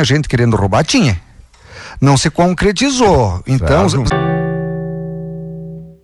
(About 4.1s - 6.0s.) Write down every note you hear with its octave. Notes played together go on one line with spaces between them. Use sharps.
C#2 E3 G4 C#5 F#5 A6